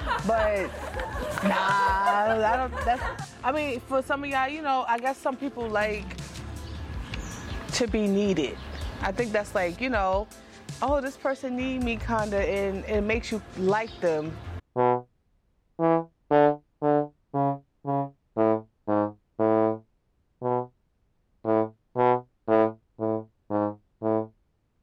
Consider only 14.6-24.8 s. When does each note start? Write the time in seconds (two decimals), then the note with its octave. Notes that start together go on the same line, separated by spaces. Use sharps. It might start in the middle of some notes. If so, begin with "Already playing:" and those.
14.77 B2
15.80 E3
16.31 D3
16.83 D3
17.34 C#3
17.86 C#3
18.37 A2
18.88 G#2
19.39 A2
20.42 B2
21.45 A2
21.96 B2
22.48 A2
23.00 A2
23.50 G#2
24.02 A2